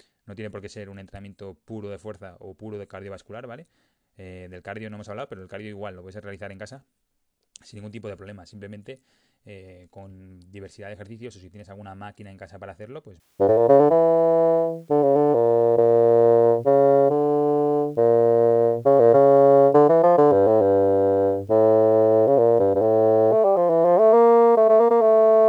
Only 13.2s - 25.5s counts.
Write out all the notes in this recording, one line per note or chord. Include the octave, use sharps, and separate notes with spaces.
G2
A2
A#2
C#3
D3
E3
D3
C#3
D3
A#2
A#2
C#3
D3
A#2
C#3
A#2
C#3
D3
E3
F3
D3
G2
A2
G2
A2
C#3
A#2
G2
G2
A2
A3
G3
F3
E3
F3
A3
A#3
A3
A3
A#3
A#3
A3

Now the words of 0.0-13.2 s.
no tiene por qué ser un entrenamiento puro de fuerza o puro de cardiovascular, ¿vale? Eh, del cardio no hemos hablado, pero el cardio igual lo puedes realizar en casa sin ningún tipo de problema. Simplemente eh, con diversidad de ejercicios o si tienes alguna máquina en casa para hacerlo, pues